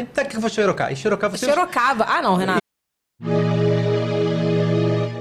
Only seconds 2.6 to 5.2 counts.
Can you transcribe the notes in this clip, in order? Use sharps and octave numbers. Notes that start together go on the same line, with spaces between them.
A#2 E3 G#4 D5 D#5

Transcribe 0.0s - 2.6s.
Tá aqui que eu vou xerocar. E xerocar você... Xerocava. Ah, não, Renato.